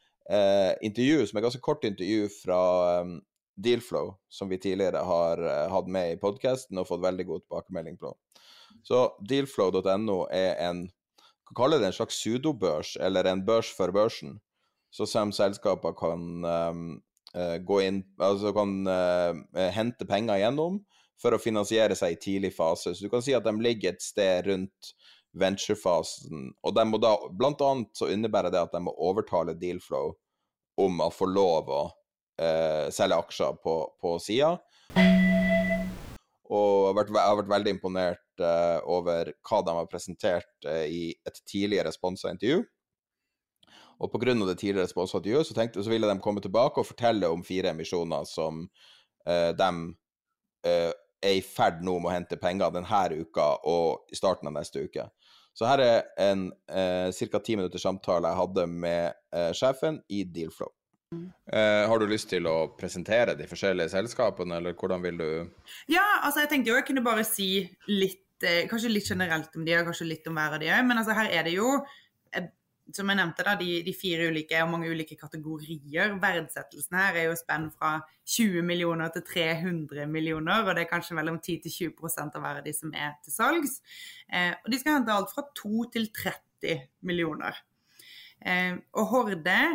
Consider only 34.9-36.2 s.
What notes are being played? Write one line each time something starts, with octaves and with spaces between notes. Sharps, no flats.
F#3 E5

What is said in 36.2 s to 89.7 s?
Og jeg har vært, veldig imponert over hva de har presentert eh, i et tidligere sponsa intervju. Og pga. det tidligere sponsa intervjuet så, tenkte, så ville de komme tilbake og fortelle om fire emisjoner som eh, de eh, er i ferd nå med å hente penger denne uka og i starten av neste uke. Så her er en eh, ca. ti minutters samtale jeg hadde med eh, sjefen i Dealflow. Uh, har du lyst til å presentere de forskjellige selskapene, eller hvordan vil du Ja, altså jeg tenkte jo jeg kunne bare si litt eh, kanskje litt generelt om de, og kanskje litt om hver av de òg. Men altså, her er det jo, eh, som jeg nevnte, da, de, de fire ulike og mange ulike kategorier. Verdsettelsen her er jo spenn fra 20 millioner til 300 millioner, og det er kanskje mellom 10-20 av hver av de som er til salgs. Eh, og de skal hente alt fra 2 til 30 millioner. Eh, og Horde,